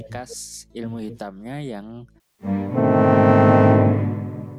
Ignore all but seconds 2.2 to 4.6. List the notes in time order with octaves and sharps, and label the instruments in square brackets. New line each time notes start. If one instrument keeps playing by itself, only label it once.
[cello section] G2 G3 A#3
[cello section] G#2 B2 D3 [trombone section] D#3 A3 C4